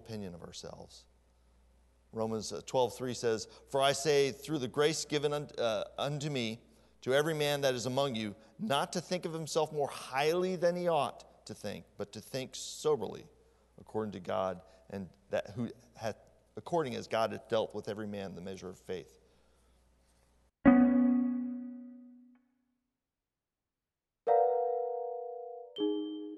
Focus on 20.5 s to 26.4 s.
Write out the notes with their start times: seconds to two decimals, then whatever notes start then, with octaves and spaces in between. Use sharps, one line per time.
20.66 B3 C#4
24.27 A#4 B4 D5 F5 F#5 A#5
25.76 D#4 G#4 G7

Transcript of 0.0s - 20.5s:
opinion of ourselves. Romans 12:3 uh, says, "For I say, through the grace given uh, unto me, to every man that is among you, not to think of himself more highly than he ought to think, but to think soberly, according to God, and that who hath, according as God hath dealt with every man the measure of faith.